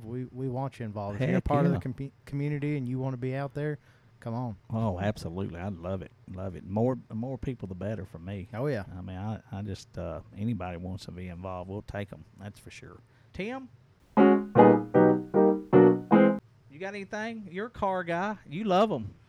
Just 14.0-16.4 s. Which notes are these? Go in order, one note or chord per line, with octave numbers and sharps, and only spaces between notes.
G#3 C#4 F#4
A#2 G3 B3 D#4 G#4
B2 F#3 B3 D#4 G4
G3 A#3 D#4 G4 A#4
B2 F#3 A#3 D4 F#4
E3 G#3 C4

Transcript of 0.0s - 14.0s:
we, we want you involved. if you're a Heck part of the com- community and you want to be out there, come on. Oh, absolutely. I love it. Love it. More more people the better for me. Oh yeah, I mean, I, I just uh, anybody wants to be involved, we'll take them. That's for sure. Tim,